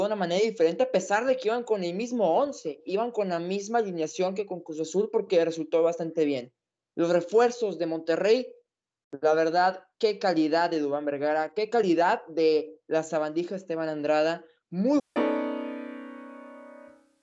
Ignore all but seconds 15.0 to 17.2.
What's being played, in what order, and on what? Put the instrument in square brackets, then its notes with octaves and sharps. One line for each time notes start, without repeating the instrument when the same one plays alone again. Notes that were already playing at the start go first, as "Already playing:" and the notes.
[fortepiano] B3 C#4 D#4 A4 D5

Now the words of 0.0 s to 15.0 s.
de una manera diferente, a pesar de que iban con el mismo 11, iban con la misma alineación que con Cruz Azul porque resultó bastante bien. Los refuerzos de Monterrey, la verdad, qué calidad de Dubán Vergara, qué calidad de la sabandija Esteban Andrada, muy